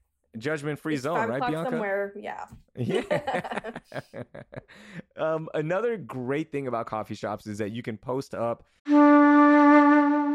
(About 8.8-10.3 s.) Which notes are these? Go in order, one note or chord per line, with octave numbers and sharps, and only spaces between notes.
D4